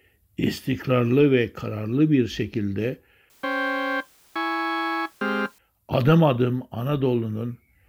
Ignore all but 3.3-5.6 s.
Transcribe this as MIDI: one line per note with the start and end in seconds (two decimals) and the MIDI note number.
3.43 4.00 61
3.43 4.00 72
3.43 4.00 79
4.36 5.05 64
4.36 5.05 80
4.36 5.05 85
5.21 5.46 56
5.21 5.46 60
5.21 5.46 67
5.21 5.46 89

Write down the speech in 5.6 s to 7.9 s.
adım adım Anadolu'nun